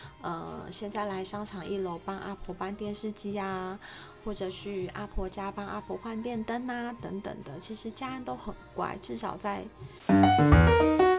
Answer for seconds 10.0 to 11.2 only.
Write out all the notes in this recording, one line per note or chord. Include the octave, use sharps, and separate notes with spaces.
G2
F#5
D3
E2
A#4
D#4
F#4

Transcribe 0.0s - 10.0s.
呃，现在来商场一楼帮阿婆搬电视机啊，或者去阿婆家帮阿婆换电灯啊，等等的。其实家人都很乖，至少在